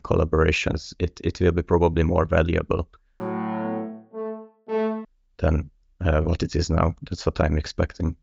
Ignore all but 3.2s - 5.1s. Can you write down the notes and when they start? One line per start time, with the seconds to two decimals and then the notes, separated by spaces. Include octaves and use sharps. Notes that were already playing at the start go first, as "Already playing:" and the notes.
Already playing: A2 F#3
3.59 B3
4.13 A3
4.68 A3